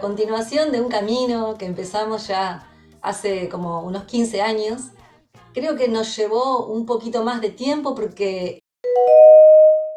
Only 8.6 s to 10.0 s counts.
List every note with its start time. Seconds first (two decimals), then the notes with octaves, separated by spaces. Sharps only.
8.84 B4
8.96 F#5
9.07 D#5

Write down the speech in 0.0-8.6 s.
continuación de un camino que empezamos ya hace como unos 15 años Creo que nos llevó un poquito más de tiempo porque